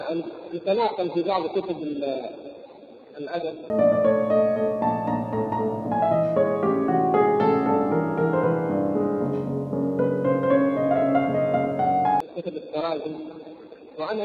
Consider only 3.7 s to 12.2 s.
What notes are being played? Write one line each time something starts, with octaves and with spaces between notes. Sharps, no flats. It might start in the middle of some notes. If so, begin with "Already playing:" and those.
Already playing: A2 A3 D#5
A#1 D5
D5
A3 C#5
A3 D#5
A3 D#5
A#1 A5
A#1 A#5
A2 A#5
A#5
A2
A#1
G#5
E5
E3 D#5
G#3 C#5
A1 G4
E3 F#4
G#3 G#4
A1 A4
G2 A4
E3 A#4
E3 A#4
C5
E3 B4
G2
G#3
F#1
F#1
F#2
F#1 B4
C#3 C5
C5
C#3 C#5
C#3 D#5
F5
E5
C#3
F5
F#1
D#5
F#1 F5
F#2 F#5
G#5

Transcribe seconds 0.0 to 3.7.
عنه يتناقل في بعض كتب الأدب